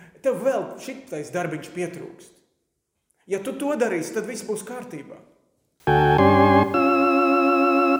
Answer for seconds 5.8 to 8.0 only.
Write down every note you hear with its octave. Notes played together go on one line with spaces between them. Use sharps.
D2 F#4 A4 G5 G#5
G2 C#4 D4 G4 G#5 C6
C#4 F4 E6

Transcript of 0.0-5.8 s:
tev vēl šitais darbiņš pietrūkst. Ja tu to darīsi, tad viss būs kārtībā.